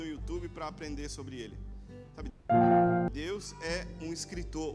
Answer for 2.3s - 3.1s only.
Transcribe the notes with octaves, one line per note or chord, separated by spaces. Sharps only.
A#2 F3 F5
G5
F5
F5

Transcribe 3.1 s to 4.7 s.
Deus é um escritor.